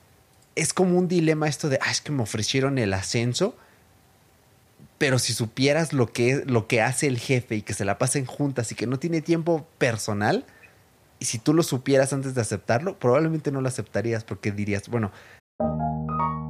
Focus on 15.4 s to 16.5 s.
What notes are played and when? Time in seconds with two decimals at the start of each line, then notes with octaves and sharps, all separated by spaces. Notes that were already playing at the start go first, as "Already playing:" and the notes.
15.59 D#2 D#5 G5
15.64 D#3
15.79 F5 G#5
16.09 D#6
16.19 A#5 C#6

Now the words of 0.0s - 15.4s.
es como un dilema esto de, ah, es que me ofrecieron el ascenso, pero si supieras lo que, lo que hace el jefe y que se la pasen juntas y que no tiene tiempo personal, y si tú lo supieras antes de aceptarlo, probablemente no lo aceptarías porque dirías, bueno,